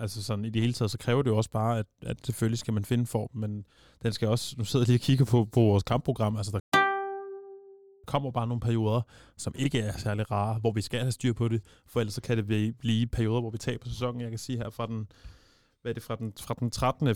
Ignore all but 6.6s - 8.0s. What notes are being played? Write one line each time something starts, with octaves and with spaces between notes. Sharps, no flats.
G4